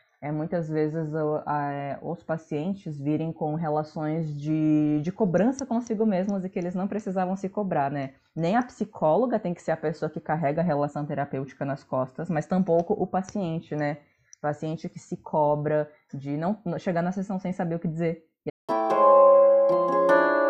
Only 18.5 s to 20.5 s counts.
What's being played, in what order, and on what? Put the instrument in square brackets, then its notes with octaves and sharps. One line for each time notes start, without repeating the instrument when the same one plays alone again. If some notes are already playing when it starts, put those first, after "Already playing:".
[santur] A3 E4 G5 D6
G#3 C5 C#5 G5
F3 C6
C#4 G#4
D4 E4 C#5